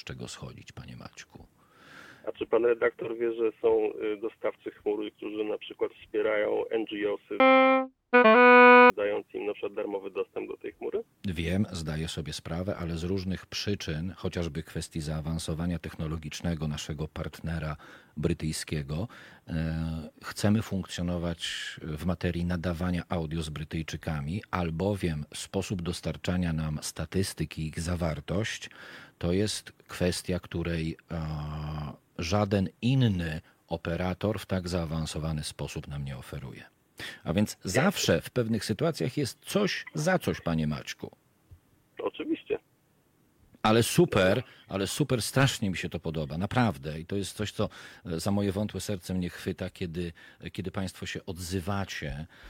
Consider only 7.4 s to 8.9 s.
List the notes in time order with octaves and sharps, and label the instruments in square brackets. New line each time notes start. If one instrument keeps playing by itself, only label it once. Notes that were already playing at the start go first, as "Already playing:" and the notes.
Already playing: [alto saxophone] C4
B3
A3
B3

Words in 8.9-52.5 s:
dając im na przykład darmowy dostęp do tej chmury? Wiem, zdaję sobie sprawę, ale z różnych przyczyn, chociażby kwestii zaawansowania technologicznego naszego partnera brytyjskiego, e, chcemy funkcjonować w materii nadawania audio z Brytyjczykami, albowiem sposób dostarczania nam statystyki ich zawartość to jest kwestia, której żaden inny operator w tak zaawansowany sposób nam nie oferuje. A więc zawsze w pewnych sytuacjach jest coś za coś, panie Maćku. Ale super, ale super, strasznie mi się to podoba, naprawdę. I to jest coś, co e, za moje wątłe serce mnie chwyta, kiedy, kiedy Państwo się odzywacie